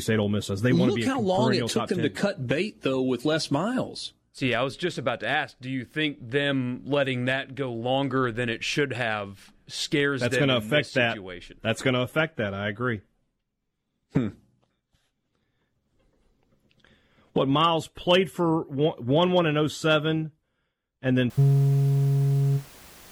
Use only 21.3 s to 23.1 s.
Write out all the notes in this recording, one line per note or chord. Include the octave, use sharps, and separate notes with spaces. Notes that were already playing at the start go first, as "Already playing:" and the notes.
C#3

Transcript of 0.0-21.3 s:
State Ole Miss does. They want to be a how long it took them 10. to cut bait, though, with Les Miles. See, I was just about to ask, do you think them letting that go longer than it should have scares That's them going to in affect this that. situation? That's going to affect that. I agree. Hmm. What Miles played for one one, one in 07 and then